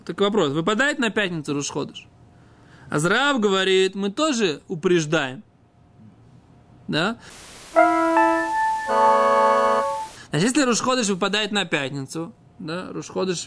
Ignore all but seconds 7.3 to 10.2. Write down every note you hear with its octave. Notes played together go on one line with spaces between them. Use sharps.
E4 E5 F5
A5
A3 B3 C#5 F#6